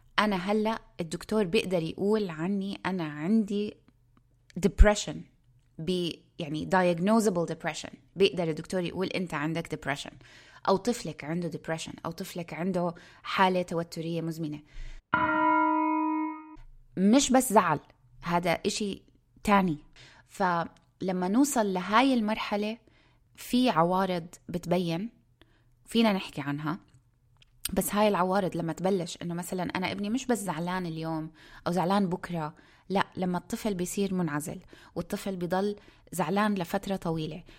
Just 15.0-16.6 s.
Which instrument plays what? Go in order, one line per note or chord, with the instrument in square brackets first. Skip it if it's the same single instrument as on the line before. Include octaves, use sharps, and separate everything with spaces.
[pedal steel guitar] D#4 B5 F6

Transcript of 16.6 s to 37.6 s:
مش بس زعل هذا إشي تاني. فلما نوصل لهاي المرحلة في عوارض بتبين فينا نحكي عنها. بس هاي العوارض لما تبلش إنه مثلا أنا ابني مش بس زعلان اليوم أو زعلان بكرة لا لما الطفل بيصير منعزل والطفل بيضل زعلان لفترة طويلة